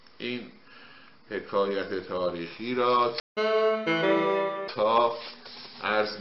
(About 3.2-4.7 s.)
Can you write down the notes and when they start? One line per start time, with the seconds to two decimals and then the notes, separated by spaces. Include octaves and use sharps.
3.37 A3
3.86 E3
4.02 G3